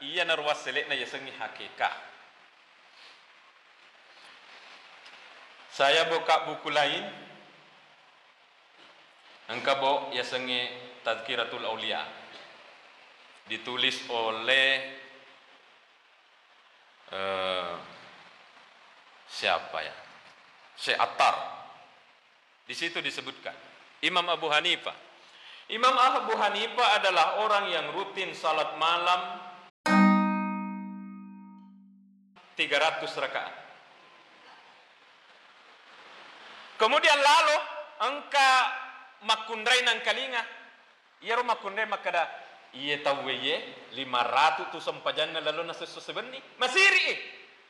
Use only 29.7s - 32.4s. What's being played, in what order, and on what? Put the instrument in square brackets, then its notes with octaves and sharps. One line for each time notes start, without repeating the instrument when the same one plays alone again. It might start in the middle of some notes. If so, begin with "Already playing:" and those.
[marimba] G3 B3 [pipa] D#4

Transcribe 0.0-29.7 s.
Ia narwas selek na yasengi hakikat. Saya buka buku lain. Engkau bo ya senge Tazkiratul Aulia. Ditulis oleh uh, siapa ya? Syekh Attar. Di situ disebutkan Imam Abu Hanifah. Imam Abu Hanifah adalah orang yang rutin salat malam